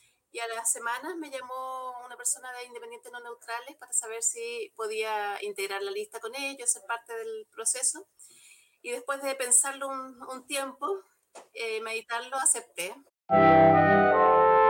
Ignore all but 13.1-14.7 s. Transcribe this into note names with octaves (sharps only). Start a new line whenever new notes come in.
G2 E3 G3 E5 G5
D#5 F#5
A4 C5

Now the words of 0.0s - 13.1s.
Y a las semanas me llamó una persona de Independientes No Neutrales para saber si podía integrar la lista con ellos, ser parte del proceso. Y después de pensarlo un, tiempo, eh, meditarlo, acepté.